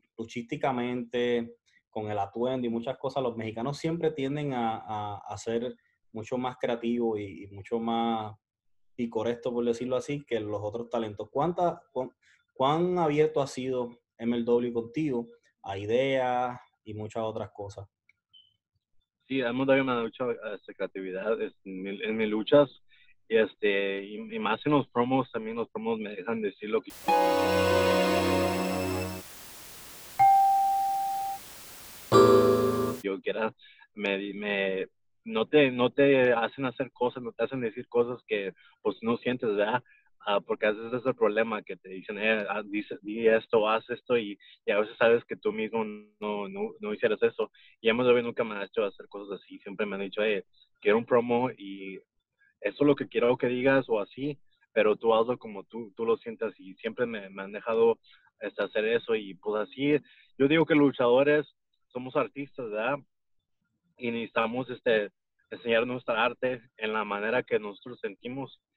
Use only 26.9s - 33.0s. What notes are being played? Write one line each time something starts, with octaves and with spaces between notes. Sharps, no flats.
F#2 D#4 F4 B4 C#5 G#5 E7
G5
A1 E2 G4